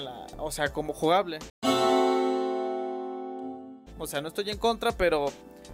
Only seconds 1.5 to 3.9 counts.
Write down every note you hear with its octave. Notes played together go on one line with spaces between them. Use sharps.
A3 C4 F#4 A4 E5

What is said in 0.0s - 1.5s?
la, o sea, como jugable.